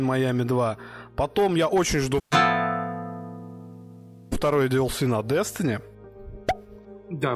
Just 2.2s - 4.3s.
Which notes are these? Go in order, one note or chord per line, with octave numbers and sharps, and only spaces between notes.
A2 F3 B3 E4 A4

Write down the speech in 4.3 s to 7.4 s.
второй DLC на Destiny. Да,